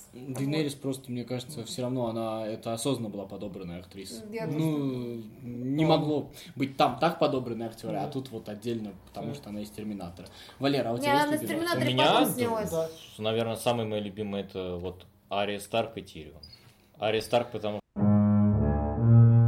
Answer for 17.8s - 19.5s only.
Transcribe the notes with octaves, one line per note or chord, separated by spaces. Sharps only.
G#2
D2
A#2